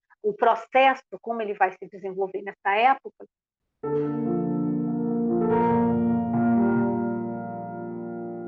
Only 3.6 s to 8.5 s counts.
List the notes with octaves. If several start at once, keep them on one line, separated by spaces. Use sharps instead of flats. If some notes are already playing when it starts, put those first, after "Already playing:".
D3 A4
A#3
F3
D3
A#3
A#3
A#3
F3
A4
A#2 A#4
A#2
A#2
A#2
A#2
G3
A#2